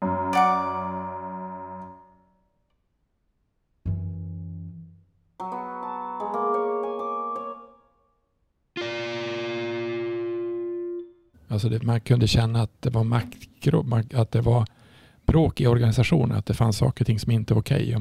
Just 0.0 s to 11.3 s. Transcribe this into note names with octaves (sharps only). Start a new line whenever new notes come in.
F#2
D5 F#5 D6
F#2 E3
F#3
B3
A5
G#3
A#3
C#5
G#5
D6
C#5
F4 D5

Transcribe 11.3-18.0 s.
Alltså det, man kunde känna att det var makro, att det var bråk i organisationen, att det fanns saker och ting som inte var okej okay, och